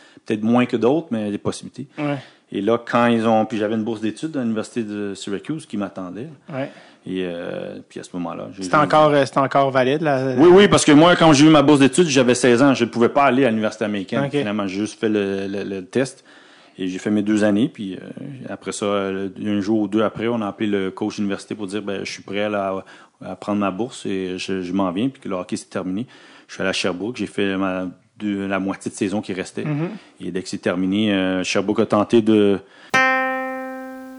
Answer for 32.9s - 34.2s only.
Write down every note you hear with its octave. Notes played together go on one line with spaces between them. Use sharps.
C4